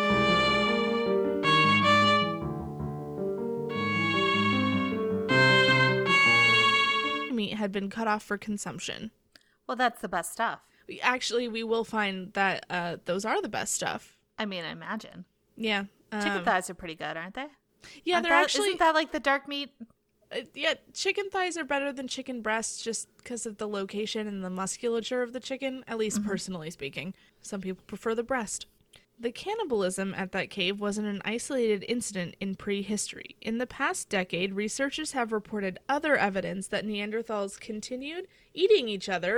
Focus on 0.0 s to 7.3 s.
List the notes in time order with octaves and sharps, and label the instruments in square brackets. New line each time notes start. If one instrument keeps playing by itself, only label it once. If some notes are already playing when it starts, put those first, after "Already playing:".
Already playing: [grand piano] G#3 [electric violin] D5
[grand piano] C2
F3
G#3
A#3
A#3
G3
D4
[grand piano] D#3 [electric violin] C#5
[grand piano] G#2
[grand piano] G#2 [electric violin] D5
[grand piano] G#3
E3
D2
D2
D2
D3
G3
A#3
D3
[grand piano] G#2 [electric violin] C#5
[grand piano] E3
G3
G#2
C4
G2
A3
G2
[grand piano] C3 [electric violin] C5
[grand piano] G3
C3
G3
[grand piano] F3 [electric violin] C#5
[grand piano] A#2
A3
A3
A3
D4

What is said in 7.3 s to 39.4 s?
meat had been cut off for consumption. Well, that's the best stuff. We- Actually, we will find that uh, those are the best stuff. I mean, I imagine Yeah. chicken um, thighs are pretty good, aren't they? Yeah, Aren't they're that- actually. Isn't that like the dark meat? uh, yeah, chicken thighs are better than chicken breasts just because of the location and the musculature of the chicken, at least personally speaking. Some people prefer the breast. The cannibalism at that cave wasn't an isolated incident in prehistory. In the past decade, researchers have reported other evidence that Neanderthals continued eating each other